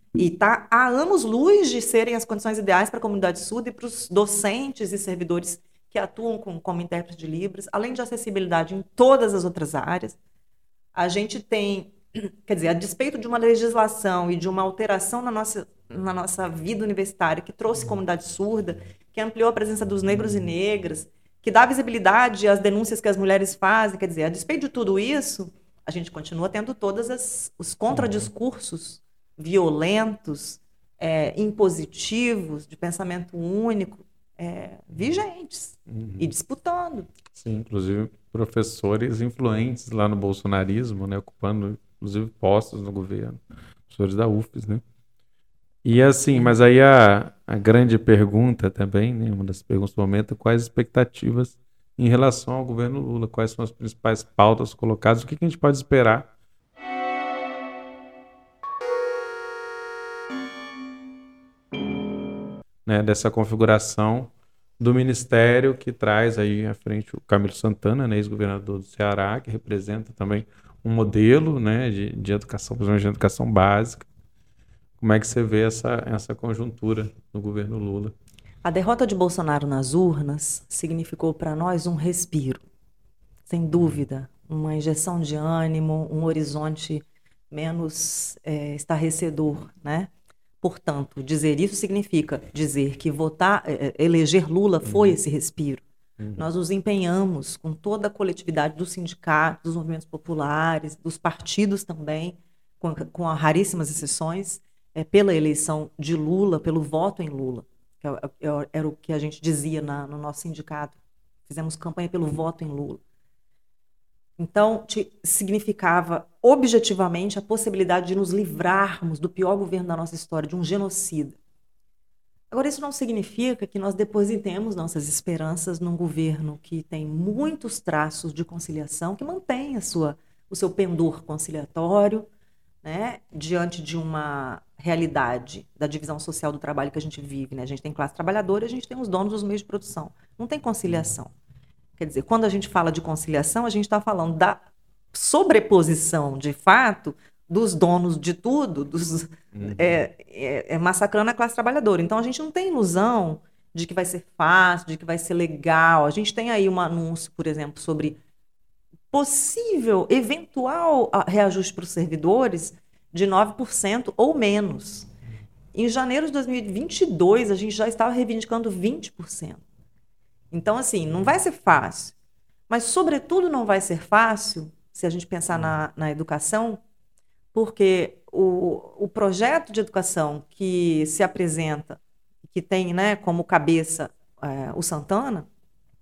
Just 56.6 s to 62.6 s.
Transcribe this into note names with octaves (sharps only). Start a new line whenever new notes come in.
C4 D4 F#4 E5 F#5
C#6
F#4 G#4 A#4 B4
C4 D5 C#6
E1 C#3 D7 G7